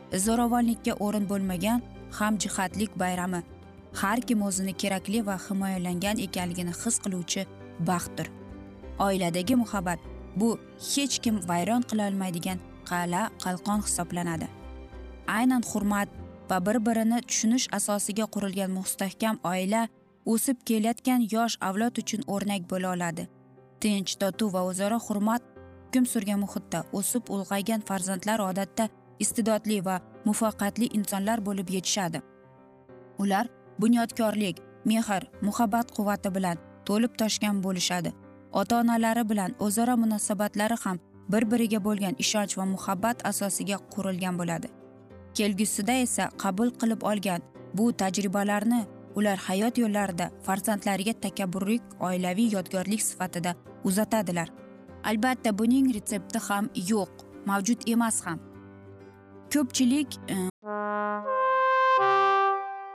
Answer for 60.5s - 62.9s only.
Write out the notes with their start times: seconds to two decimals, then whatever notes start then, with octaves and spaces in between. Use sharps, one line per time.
60.65 G#3
61.27 C5
61.99 G4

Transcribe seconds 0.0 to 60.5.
zo'ravonlikka o'rin bo'lmagan hamjihatlik bayrami. Har kim o'zini kerakli va himoyalangan ekanligini his qiluvchi baxtdir. Oiladagi muhabbat bu hech kim vayron qilolmaydigan qal'a qalqon hisoblanadi. Aynan hurmat va bir birini tushunish asosiga qurilgan mustahkam oila o'sib kelayotgan yosh avlod uchun o'rnak bo'la oladi. Tinch totuv va o'zaro hurmat hukm surgan muhitda o'sib ulg'aygan farzandlar odatda iste'dodli va muvaffaqiyatli insonlar bo'lib yetishadi. Ular bunyodkorlik mehr muhabbat quvvati bilan to'lib toshgan bo'lishadi. Ota onalari bilan o'zaro munosabatlari ham bir biriga bo'lgan ishonch va muhabbat asosiga qurilgan bo'ladi. Kelgusida esa qabul qilib olgan bu tajribalarni ular hayot yo'llarida farzandlariga takabburlik oilaviy yodgorlik sifatida uzatadilar. Albatta buning retsepti ham yo'q mavjud emas ham. Ko'pchilik e,